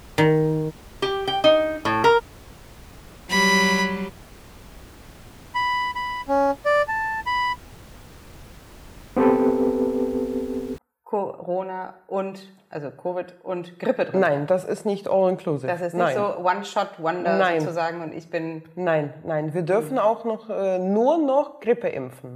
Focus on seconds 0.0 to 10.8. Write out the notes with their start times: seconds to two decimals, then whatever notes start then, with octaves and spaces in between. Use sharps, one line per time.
0.18 D#3
1.02 G4
1.28 G5
1.44 D#4
1.85 A2
2.04 A#4
3.30 F#3 G3 B5
5.55 B5
5.95 B5
6.28 C#4
6.66 D5
6.88 A5
7.26 B5
9.17 B3 C4 G4 A4 B4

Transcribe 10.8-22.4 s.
Corona und, also Covid und Grippe drin. Nein, das ist nicht all inclusive. Das ist nicht nein. so One-Shot-Wonder Nein. sozusagen und ich bin, Nein, nein, wir dürfen auch noch äh, nur noch Grippe impfen,